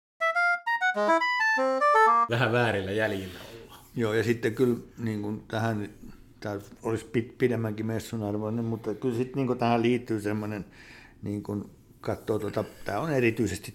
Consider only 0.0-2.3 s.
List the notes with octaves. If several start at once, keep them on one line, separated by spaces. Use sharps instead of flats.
E5
F5
A#5
F#5
G#3
E4
B5
A5
C4
D5
A4
A#3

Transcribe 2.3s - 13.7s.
vähän väärillä jäljillä ollaan. Joo, ja sitten kyllä niin kuin tähän, tämä olisi pidemmänkin messun arvoinen, mutta kyllä sitten niin kuin tähän liittyy semmoinen niin kuin katsoo, tuota, tämä on erityisesti